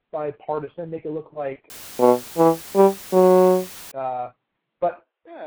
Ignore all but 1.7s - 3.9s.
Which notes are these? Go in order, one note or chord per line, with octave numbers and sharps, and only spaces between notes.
B2
E3
G3
F#3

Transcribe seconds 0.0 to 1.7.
bipartisan, make it look like.